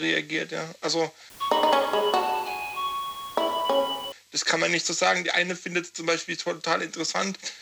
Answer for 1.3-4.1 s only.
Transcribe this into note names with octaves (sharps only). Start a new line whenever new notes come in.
C#6
D#4 B5
D#4 B5
C#4 C#6
G#3 B5
F#4 A5
G#5
C#6
E4 B5
C#4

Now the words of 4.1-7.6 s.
das kann man nicht so sagen. Die eine findet es zum Beispiel total interessant,